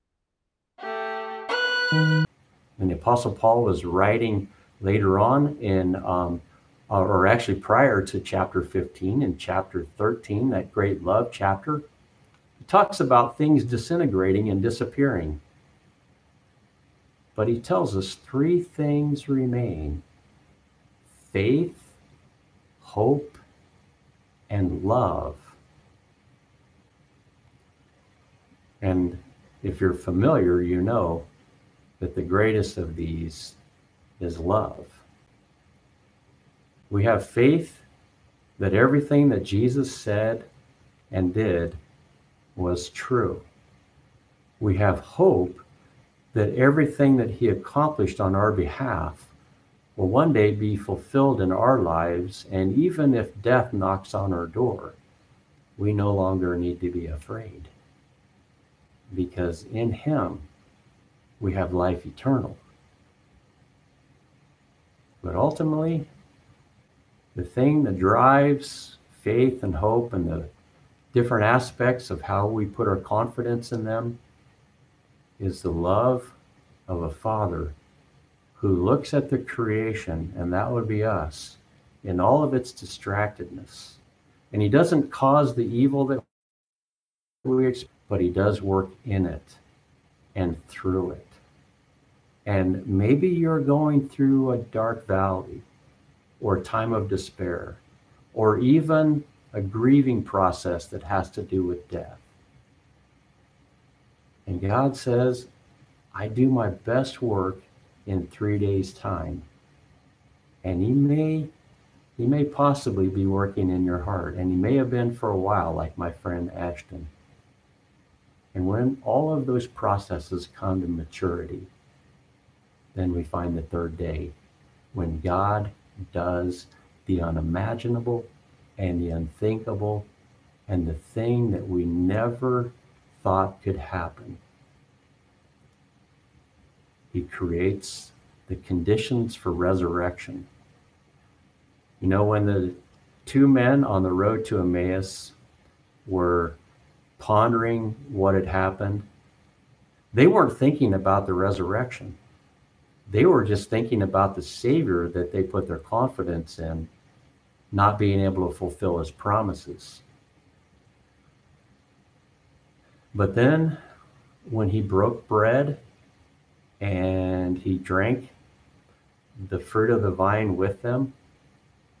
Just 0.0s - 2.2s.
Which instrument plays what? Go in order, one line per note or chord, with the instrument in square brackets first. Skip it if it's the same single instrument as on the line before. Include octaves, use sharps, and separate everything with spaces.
[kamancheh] A3 G4
B4 F#6
[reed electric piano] D#3